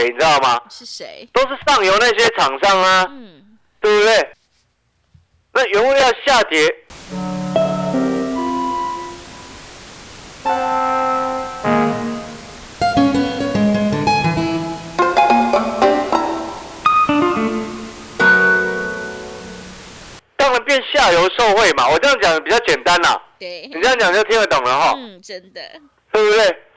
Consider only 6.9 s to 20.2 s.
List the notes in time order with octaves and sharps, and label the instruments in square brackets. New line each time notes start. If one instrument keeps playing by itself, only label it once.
[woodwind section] D3 F#3
[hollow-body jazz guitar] E5
[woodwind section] E2 G4 A#4 [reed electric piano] C4
[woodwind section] F4 B5
[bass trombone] C4 [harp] F#5 A5
[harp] A#2 D#3 [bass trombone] G#3
[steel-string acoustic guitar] F5
C#4
B3
C#5
G#3
G#3
D3
G#5
E3
E4
[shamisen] F4 C5
F5 G#5
A#3 G#5
A3 D5
C4 D4 G4
E4 A#5
[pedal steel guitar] D#6
D4
F4
A3
[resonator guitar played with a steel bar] F#3 A3 B3 F#4 A#4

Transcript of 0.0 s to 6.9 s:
你知道吗？是谁？都是上游那些厂商啊，嗯，对不对？那原物料下跌，